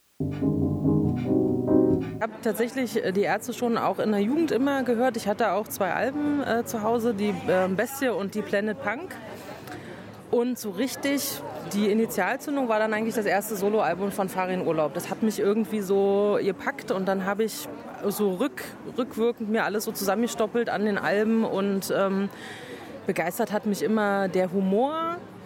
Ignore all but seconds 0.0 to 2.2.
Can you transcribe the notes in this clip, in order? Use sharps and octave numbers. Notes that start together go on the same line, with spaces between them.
G1
F#2 D#3 G#3
G1
F#2 D#3 G#3
B2
G3 C4 D#4 F#4
B2
G3 C4 D#4 F#4
A1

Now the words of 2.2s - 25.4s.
habe tatsächlich äh, die Ärzte schon auch in der Jugend immer gehört. Ich hatte auch zwei Alben äh, zu Hause, die äh, Bestie und die Planet Punk. Und so richtig, die Initialzündung war dann eigentlich das erste Soloalbum von Farin Urlaub. Das hat mich irgendwie so gepackt und dann habe ich so rück, rückwirkend mir alles so zusammengestoppelt an den Alben und ähm, begeistert hat mich immer der Humor,